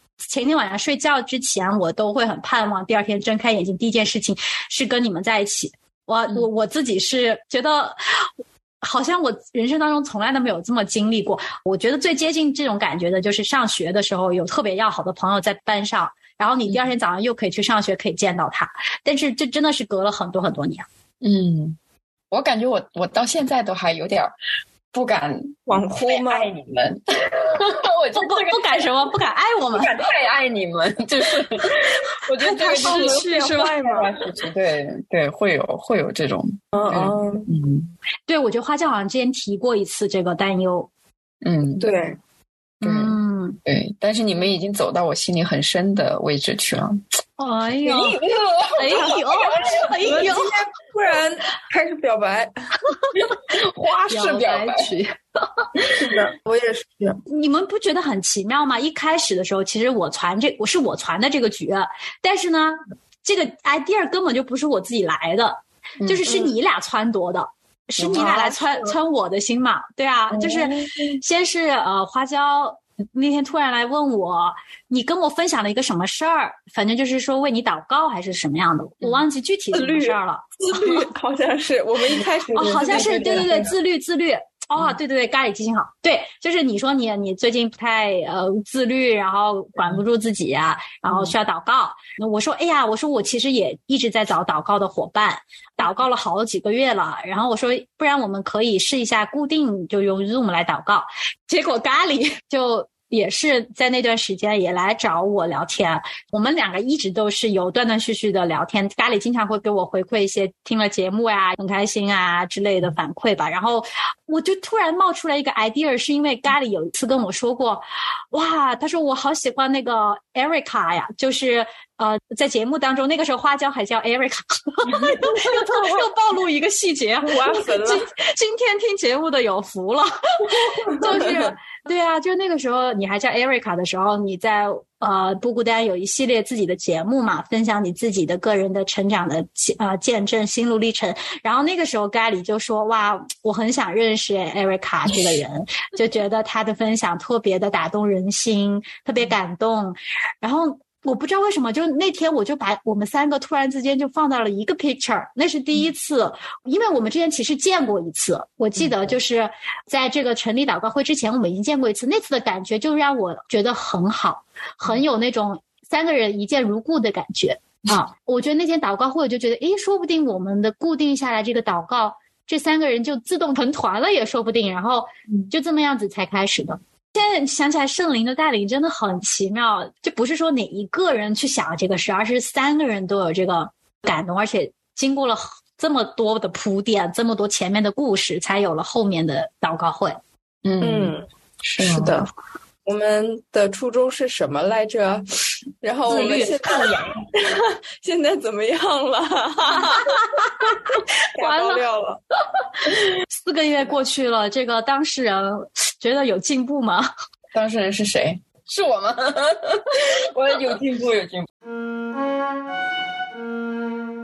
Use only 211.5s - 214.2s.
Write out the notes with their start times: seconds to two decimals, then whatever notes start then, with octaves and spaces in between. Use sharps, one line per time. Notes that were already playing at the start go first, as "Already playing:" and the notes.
211.65 A#3
212.15 C#4
212.70 F#5
213.34 A#3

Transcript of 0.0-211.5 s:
前天晚上睡觉之前，我都会很盼望第二天睁开眼睛第一件事情是跟你们在一起。我我我自己是觉得，好像我人生当中从来都没有这么经历过。我觉得最接近这种感觉的就是上学的时候有特别要好的朋友在班上，然后你第二天早上又可以去上学，可以见到他。但是这真的是隔了很多很多年。嗯，我感觉我我到现在都还有点。不敢恍惚吗？爱你们， 我不不不敢什么？不敢爱我们？不敢太爱你们， 就是我觉得这个是是外吗？对对，会有会有这种，嗯嗯嗯，对，我觉得花椒好像之前提过一次这个担忧，嗯，对。嗯，对，但是你们已经走到我心里很深的位置去了。哎呦，哎呦，哎呦，今天突然开始表白，花式表白曲。是的，我也是。你们不觉得很奇妙吗？一开始的时候，其实我传这我是我传的这个局，但是呢，这个 idea 根本就不是我自己来的，就是是你俩撺掇的。是你俩来穿穿我的心嘛？对啊，就是先是呃花椒那天突然来问我，你跟我分享了一个什么事儿？反正就是说为你祷告还是什么样的，我忘记具体什么事儿了。自律好像是我们一开始哦，好像是对对对，自律自律。哦，对对对，咖喱记性好。对，就是你说你你最近不太呃自律，然后管不住自己呀、然后需要祷告。那我说，哎呀，我说我其实也一直在找祷告的伙伴，祷告了好几个月了。然后我说，不然我们可以试一下固定就用 Zoom 来祷告。结果咖喱就。也是在那段时间也来找我聊天，我们两个一直都是有断断续续的聊天。咖喱经常会给我回馈一些听了节目呀很开心啊之类的反馈吧。然后 我就突然冒出来一个 idea，是因为咖喱有一次跟我说过，哇，他说我好喜欢那个 Erica 呀，就是 呃在节目当中那个时候花椒还叫 Erica，又又暴露一个细节，我粉了。今今天听节目的有福了，就是。对啊，就那个时候你还叫 Erica 的时候，你在 呃不孤单有一系列自己的节目嘛，分享你自己的个人的成长的呃见证心路历程。然后那个时候咖喱就说：“哇，我很想认识 Erica 这个人，就觉得他的分享特别的打动人心，特别感动。”然后。我不知道为什么，就那天我就把我们三个突然之间就放到了一个 picture，那是第一次，因为我们之前其实见过一次，我记得就是在这个成立祷告会之前，我们已经见过一次，那次的感觉就让我觉得很好，很有那种三个人一见如故的感觉啊！我觉得那天祷告会，我就觉得，诶，说不定我们的固定下来这个祷告，这三个人就自动成团了也说不定，然后就这么样子才开始的。现在想起来，圣灵的带领真的很奇妙，就不是说哪一个人去想这个事，而是三个人都有这个感动，而且经过了这么多的铺垫，这么多前面的故事，才有了后面的祷告会。嗯，是是的。我们的初衷是什么来着？然后我们现在现在怎么样了？完了了，四个月过去了，这个当事人觉得有进步吗？当事人是谁？是我吗？我有进步，有进步。